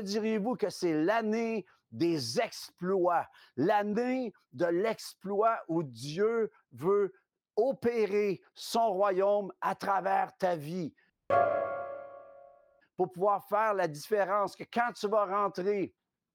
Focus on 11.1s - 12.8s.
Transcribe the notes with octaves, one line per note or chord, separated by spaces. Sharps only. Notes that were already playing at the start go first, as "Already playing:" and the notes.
C#5 D5 E5 F5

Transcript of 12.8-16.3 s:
pour pouvoir faire la différence, que quand tu vas rentrer